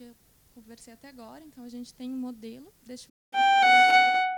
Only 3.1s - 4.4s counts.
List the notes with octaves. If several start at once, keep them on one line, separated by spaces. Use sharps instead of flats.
G5
F#5
F#5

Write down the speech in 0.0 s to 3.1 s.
eu conversei até agora. Então, a gente tem um modelo. Deste